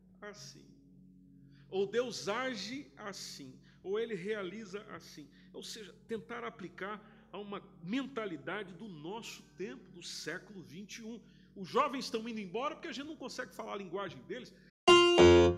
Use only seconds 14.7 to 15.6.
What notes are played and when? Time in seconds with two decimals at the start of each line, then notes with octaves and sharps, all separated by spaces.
14.88 F4
15.18 F2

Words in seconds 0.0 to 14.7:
assim. Ou Deus age assim. Ou ele realiza assim. Ou seja, tentar aplicar a uma mentalidade do nosso tempo, do século 21. Os jovens estão indo embora porque a gente não consegue falar a linguagem deles.